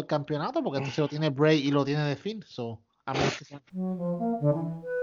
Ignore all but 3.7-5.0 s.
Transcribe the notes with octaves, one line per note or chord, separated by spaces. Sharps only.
F#3
F3
A#3
D3
E3
B4